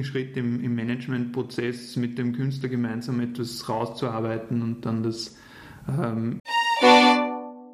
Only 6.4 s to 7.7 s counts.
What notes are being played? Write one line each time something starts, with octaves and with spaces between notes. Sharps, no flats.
A#5
B3 D4 F#4 D5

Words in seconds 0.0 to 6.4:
Schritt im, im Managementprozess mit dem Künstler gemeinsam etwas rauszuarbeiten und dann das ähm,